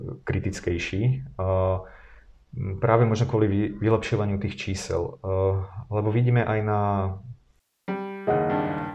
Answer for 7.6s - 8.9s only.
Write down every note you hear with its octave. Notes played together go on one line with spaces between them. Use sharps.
G3
F#1 D#2 G#4 D#5 F#5
G2 D4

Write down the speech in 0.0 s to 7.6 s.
kritickejší. Uh, práve možno kvôli vylepšovaniu tých čísel. Uh, lebo vidíme aj na